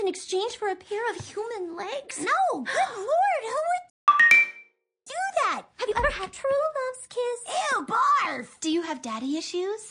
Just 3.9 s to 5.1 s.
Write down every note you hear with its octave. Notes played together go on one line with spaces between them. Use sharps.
D6
A#6
D7